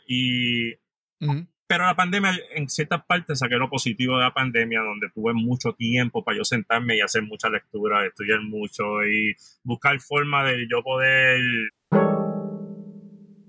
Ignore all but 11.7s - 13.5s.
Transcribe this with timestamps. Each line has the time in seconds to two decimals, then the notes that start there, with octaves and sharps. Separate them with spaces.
11.92 E3 G3 G#3 A4 A#4 C#5